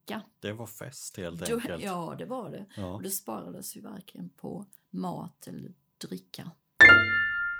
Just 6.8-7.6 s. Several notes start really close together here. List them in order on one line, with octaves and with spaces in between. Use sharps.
A6 C7 F6